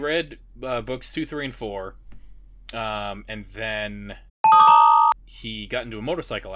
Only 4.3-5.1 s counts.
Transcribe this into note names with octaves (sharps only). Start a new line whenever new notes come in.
A5
D#6
D6
A#5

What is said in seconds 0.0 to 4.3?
read uh, books two three and four um and then